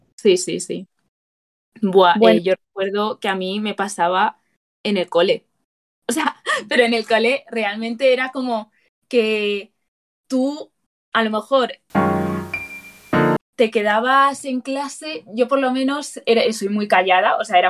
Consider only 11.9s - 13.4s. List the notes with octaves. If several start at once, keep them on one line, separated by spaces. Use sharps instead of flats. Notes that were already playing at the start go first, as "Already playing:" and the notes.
F#2 D#3 G#3 C#4 F4
D7
D3 F3 A#3 D#4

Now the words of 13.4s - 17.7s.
te quedabas en clase, yo por lo menos era, soy muy callada, o sea, era